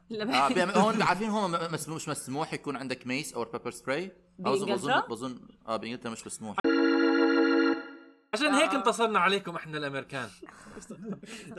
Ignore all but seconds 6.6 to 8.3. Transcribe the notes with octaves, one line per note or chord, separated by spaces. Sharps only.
C#4 E4 A#4 F6